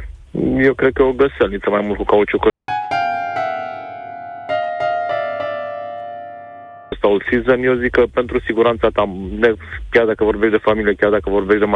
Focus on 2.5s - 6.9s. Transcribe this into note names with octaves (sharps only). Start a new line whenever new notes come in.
F#5 G#5
F5 G5
E5 F#5
D#5 F5
D#5 F5
D5 E5
D5 E5